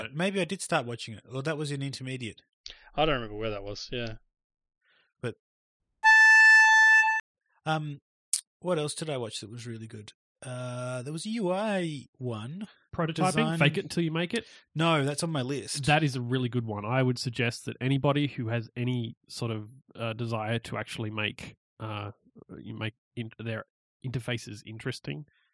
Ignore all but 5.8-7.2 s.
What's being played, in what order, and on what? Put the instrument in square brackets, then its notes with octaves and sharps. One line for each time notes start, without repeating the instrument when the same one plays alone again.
[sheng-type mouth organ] A5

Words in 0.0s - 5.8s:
Right. Maybe I did start watching it. Well, that was in intermediate. I don't remember where that was. Yeah. But,